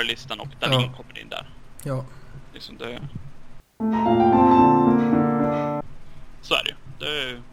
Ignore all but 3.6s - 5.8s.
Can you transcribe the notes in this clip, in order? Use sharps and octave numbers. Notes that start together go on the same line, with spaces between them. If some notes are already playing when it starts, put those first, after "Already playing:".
A3
A#5
A#2 F5
G5
C4 A5
A5
D3
A#3
D3
D4